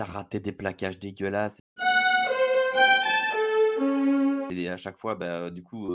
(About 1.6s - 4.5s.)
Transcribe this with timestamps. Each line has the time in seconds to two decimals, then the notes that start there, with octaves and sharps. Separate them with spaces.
1.81 F#5
2.31 C5
2.75 G5
3.05 A5
3.35 A4
3.79 C#4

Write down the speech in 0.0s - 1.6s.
ratait des plaquages dégueulasses.